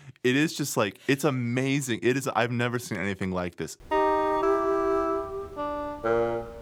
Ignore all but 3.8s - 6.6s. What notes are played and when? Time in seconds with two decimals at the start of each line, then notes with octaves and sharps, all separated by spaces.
3.91 D#4 G4
4.43 E4
5.57 D4
6.04 A#2 A#4